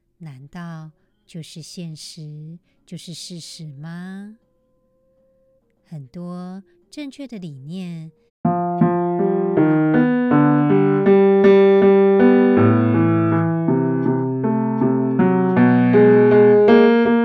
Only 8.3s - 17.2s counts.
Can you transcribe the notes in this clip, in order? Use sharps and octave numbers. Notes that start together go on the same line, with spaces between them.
F3
F3
G3
D#3
B3
D3
G3
G3
G3
G3
B3
A2
E3
E3
C3
C3
A3
C3
F#3
B2
G#3
G#3
A#3
A#3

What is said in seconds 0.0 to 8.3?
难道就是现实，就是事实吗？很多正确的理念